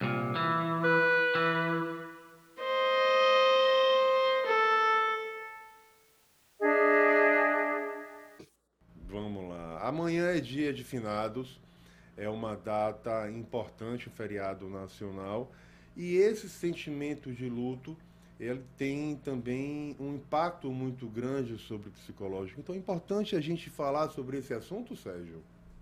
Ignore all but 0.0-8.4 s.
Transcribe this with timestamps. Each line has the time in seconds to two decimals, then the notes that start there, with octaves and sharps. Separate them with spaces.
0.01 C2 A#2
0.35 E3
0.84 B4
1.35 E3
2.61 C5 D#5
4.46 A4
6.60 D4 G#4 D#5 E5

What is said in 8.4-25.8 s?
Sérgio. Vamos lá. Amanhã é dia de finados, é uma data importante, um feriado nacional, e esse sentimento de luto ele tem também um impacto muito grande sobre o psicológico. Então é importante a gente falar sobre esse assunto, Sérgio?